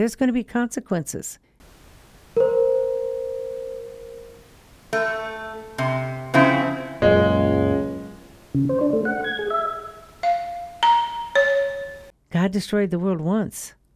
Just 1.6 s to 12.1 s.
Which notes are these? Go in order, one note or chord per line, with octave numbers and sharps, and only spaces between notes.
A#4 C5
A3
C3
C#3 F3 C4 E4
C#2 F#2 A#2 G#3
C#3
C5
D4
A3
F#5
G#6
G#4
E5
F5
A#5
C#5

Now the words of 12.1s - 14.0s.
God destroyed the world once,